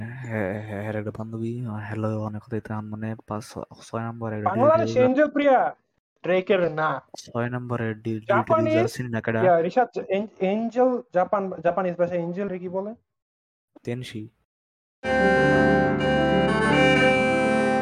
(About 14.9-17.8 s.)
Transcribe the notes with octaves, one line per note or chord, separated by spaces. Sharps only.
D2 C4
G3
D3
D2
G3
D2
D2 C4
E4
G3
G3 A3
D3 A3
C4
G3
A2 C4
A2
E4
A3
G4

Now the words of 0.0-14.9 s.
হে- হে- একটা বান্ধবী হ্যালো অনেক কথা মানে পাঁচ ছয় নম্বর বাংলাদেশ এঞ্জেল প্রিয়া ড্রেকের না ছয় yeah research angel Japan Japanese ভাষায় এঞ্জেল রে কি বলে তেনশি